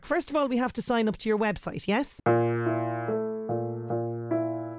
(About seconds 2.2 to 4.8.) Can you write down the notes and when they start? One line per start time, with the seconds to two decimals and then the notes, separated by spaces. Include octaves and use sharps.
2.26 A#2
2.66 E4
3.08 A3
3.49 A#2
3.90 A#2
4.31 E4